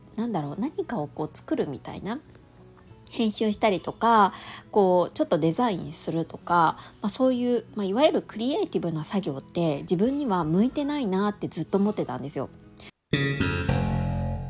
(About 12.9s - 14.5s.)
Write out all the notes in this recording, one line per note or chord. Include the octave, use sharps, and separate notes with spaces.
C#3
F2
F1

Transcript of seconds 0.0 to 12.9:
なんだろう何かをこう作るみたいな編集したりとかこうちょっとデザインするとか、まあ、そういう、まあ、いわゆるクリエイティブな作業って自分には向いてないなってずっと思ってたんですよ。